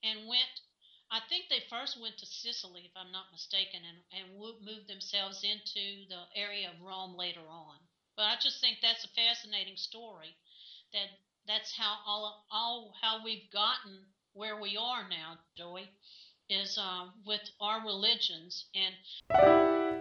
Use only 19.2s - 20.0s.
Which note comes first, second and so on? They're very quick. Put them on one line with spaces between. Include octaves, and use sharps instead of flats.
E5 F#5 D5 G4 E4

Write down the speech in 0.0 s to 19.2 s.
and went. I think they first went to Sicily, if I'm not mistaken, and, and moved themselves into the area of Rome later on. But I just think that's a fascinating story. That that's how all all how we've gotten where we are now, Joey. is uh, with our religions. And